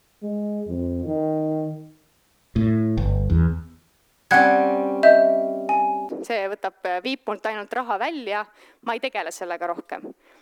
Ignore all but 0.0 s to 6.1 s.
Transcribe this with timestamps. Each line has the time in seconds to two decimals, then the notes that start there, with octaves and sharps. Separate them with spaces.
0.23 G#3
0.68 F2
1.06 D#3
2.56 A2
2.98 G1
3.30 E2
4.31 G3 C4 C#4 F#5 F#6 G#6
5.03 D#5 E5 G6
5.69 G#5